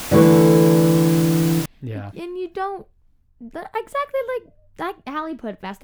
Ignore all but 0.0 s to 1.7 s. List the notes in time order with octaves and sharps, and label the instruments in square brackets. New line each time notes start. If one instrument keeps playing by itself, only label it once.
[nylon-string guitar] D3 E3 A3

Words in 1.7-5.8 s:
Yeah. And you don't. Exactly like that. Hallie put it best.